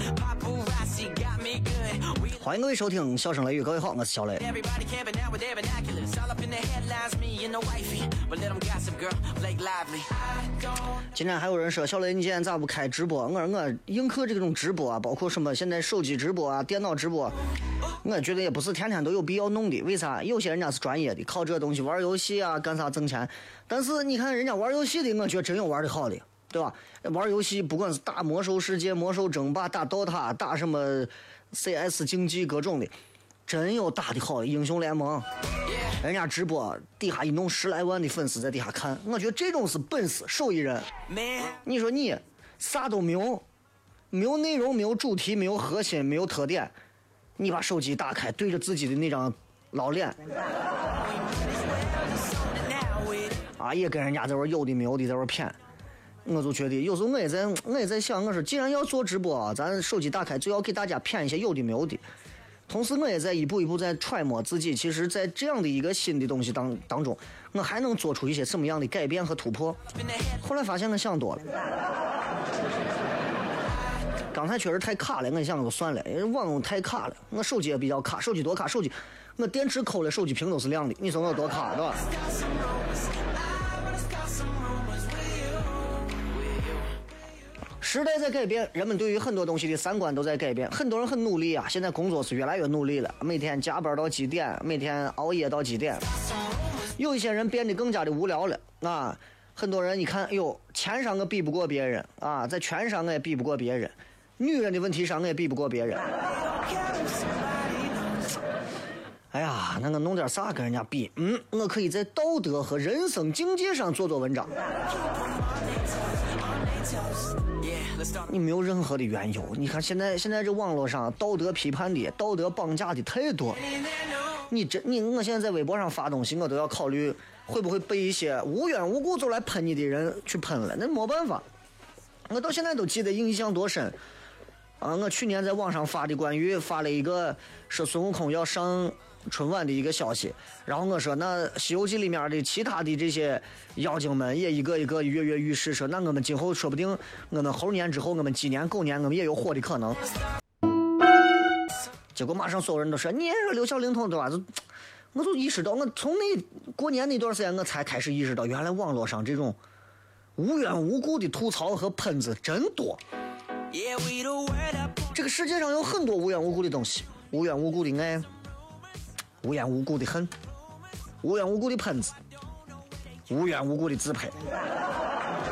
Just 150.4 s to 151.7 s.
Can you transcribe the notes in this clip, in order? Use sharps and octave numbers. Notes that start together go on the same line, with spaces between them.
E4
F4 F#5 E6 G6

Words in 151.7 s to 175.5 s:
结果马上所有人都说你说六小龄童对吧？就我就意识到，我从那过年那段时间，我才开始意识到，原来网络上这种无缘无故的吐槽和喷子真多。Yeah, we 这个世界上有很多无缘无故的东西，无缘无故的爱，无缘无故的恨，无缘无故的喷子，无缘无故的自拍。